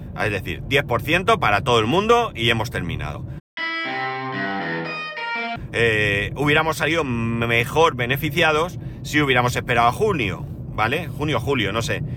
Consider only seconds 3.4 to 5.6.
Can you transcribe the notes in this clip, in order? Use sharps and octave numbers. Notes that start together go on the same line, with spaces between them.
E4
C3
G2
E2
D#5
A#4
A#3